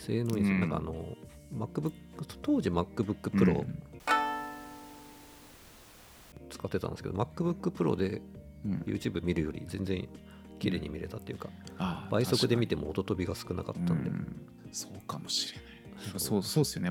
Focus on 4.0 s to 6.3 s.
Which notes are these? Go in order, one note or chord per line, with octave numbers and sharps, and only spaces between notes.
D3 B3 A4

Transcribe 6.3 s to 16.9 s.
使ってたんですけど、MacBook Pro で うん。YouTube 見るより全然 綺麗に見れたっていうか、ああ倍速で見てても音飛びが少なかったんで、そうかもしれない。そうそうですよね。